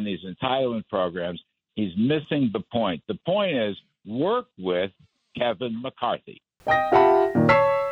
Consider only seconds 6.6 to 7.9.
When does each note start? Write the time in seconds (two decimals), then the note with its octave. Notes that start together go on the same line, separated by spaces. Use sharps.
6.67 D#5 G5 D#6 A#6
6.92 F4 G4 E5 F#5 A5 B5
7.35 A#2 D#3
7.49 C#5 A5 C#6 E6 B6 C7